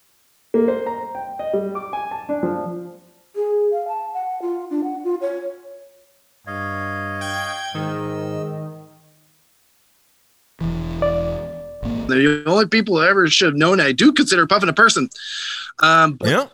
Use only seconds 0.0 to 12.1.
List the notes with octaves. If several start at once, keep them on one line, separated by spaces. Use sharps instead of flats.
A#3
C5
A#5
G5
D#5
G3
D6
G#5
A5
D4
F3
G#4
F5
A5
F#5
F4
D4
F#5
F4
C#5
G2 C#5 D#5 F5
G5 G#6
G#2 D#3 D#5 E6
E1 E3
D5
G#1 A#3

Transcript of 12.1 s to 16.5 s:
They're the only people who ever should have known. I do consider Puffin a person. Um, Yeah.